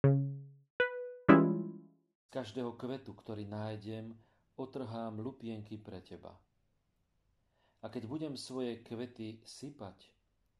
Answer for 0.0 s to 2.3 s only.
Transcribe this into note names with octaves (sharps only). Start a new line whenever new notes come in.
C#3
B4
E3 G3 G#3 C#4 E4 F4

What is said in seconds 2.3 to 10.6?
každého kvetu, ktorý nájdem, otrhám lupienky pre teba. A keď budem svoje kvety sypať,